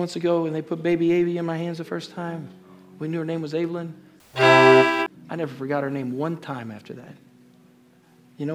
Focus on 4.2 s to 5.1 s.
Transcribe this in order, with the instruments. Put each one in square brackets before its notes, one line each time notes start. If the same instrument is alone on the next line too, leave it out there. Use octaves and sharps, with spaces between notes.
[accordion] C3 [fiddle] E4 G4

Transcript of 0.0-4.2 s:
months ago when they put baby Avy in my hands the first time. We knew her name was Evelyn.